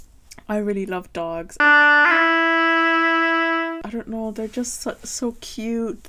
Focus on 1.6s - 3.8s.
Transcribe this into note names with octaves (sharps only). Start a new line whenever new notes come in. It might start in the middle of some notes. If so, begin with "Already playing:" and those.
Already playing: D4
F4
E4